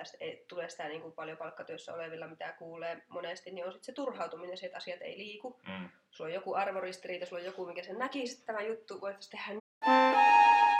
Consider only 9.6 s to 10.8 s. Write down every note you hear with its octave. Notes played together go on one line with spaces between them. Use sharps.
C4 A5
G#5 A#5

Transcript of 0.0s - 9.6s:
Ja ei tule sitä niin kuin paljon palkkatyössä olevilla, mitä kuulee monesti, niin on sitten se turhautuminen, se, että asiat ei liiku. Mm. Sulla on joku arvoristiriita, sulla on joku, mikä sen näkisi, että tämä juttu voitaisiin tehdä